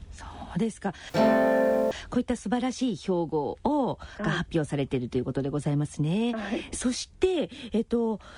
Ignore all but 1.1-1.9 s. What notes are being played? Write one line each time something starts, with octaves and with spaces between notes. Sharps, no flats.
F3 G3 A3 C4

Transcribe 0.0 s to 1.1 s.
そうですか。